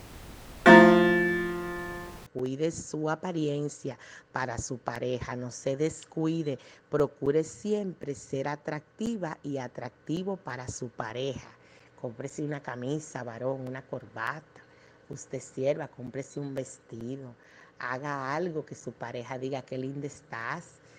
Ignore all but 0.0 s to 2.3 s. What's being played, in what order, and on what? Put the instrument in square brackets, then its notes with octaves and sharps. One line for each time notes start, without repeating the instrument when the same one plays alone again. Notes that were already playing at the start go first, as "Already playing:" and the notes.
[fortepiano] F3 [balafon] A3 E4 A#5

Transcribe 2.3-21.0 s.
Cuide su apariencia para su pareja. No se descuide. Procure siempre ser atractiva y atractivo para su pareja. Cómprese una camisa, varón, una corbata usted sierva, cómprese un vestido, haga algo que su pareja diga qué linda estás